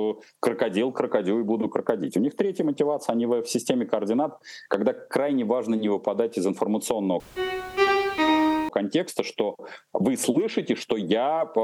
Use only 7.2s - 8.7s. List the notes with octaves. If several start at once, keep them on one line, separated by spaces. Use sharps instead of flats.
F#4
G4
D#4